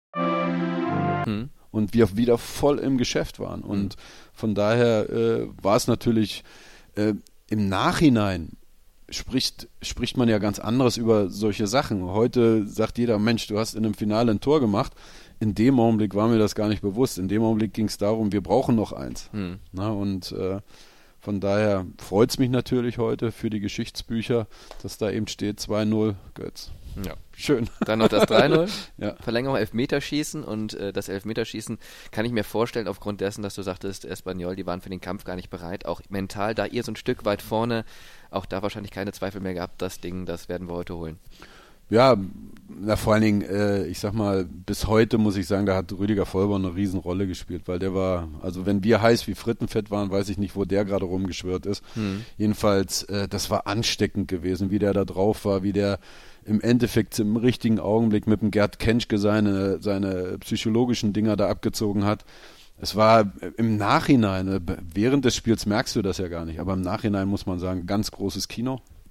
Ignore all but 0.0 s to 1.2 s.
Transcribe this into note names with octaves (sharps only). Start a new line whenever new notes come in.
F3 C4 E4 D5
G2 D3 F3 F4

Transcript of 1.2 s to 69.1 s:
Mhm. Und wir wieder voll im Geschäft waren. Mhm. Und von daher äh, war es natürlich äh, im Nachhinein spricht, spricht man ja ganz anderes über solche Sachen. Heute sagt jeder, Mensch, du hast in einem Finale ein Tor gemacht. In dem Augenblick war mir das gar nicht bewusst. In dem Augenblick ging es darum, wir brauchen noch eins. Mhm. Na, und äh, von daher freut es mich natürlich heute für die Geschichtsbücher, dass da eben steht 2-0 Götz. Ja. Schön. Dann noch das 3-0. ja. Verlängerung Elfmeterschießen und äh, das Elfmeterschießen kann ich mir vorstellen, aufgrund dessen, dass du sagtest, Espanyol, die waren für den Kampf gar nicht bereit, auch mental, da ihr so ein Stück weit vorne, auch da wahrscheinlich keine Zweifel mehr gehabt, das Ding, das werden wir heute holen. Ja, na, vor allen Dingen, äh, ich sag mal, bis heute muss ich sagen, da hat Rüdiger Vollborn eine Riesenrolle gespielt, weil der war, also wenn wir heiß wie Frittenfett waren, weiß ich nicht, wo der gerade rumgeschwört ist. Hm. Jedenfalls, äh, das war ansteckend gewesen, wie der da drauf war, wie der im Endeffekt im richtigen Augenblick mit dem Gerd Kenschke seine, seine psychologischen Dinger da abgezogen hat. Es war im Nachhinein, äh, während des Spiels merkst du das ja gar nicht, aber im Nachhinein muss man sagen, ganz großes Kino,